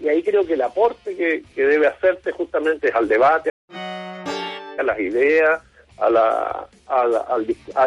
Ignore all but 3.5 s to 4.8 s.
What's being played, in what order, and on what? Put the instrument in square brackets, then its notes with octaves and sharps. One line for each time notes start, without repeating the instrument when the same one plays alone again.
[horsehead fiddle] F#3 [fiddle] D#5 F#5
[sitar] A#3 C#4 [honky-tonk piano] D4 G4 A4 [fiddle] A5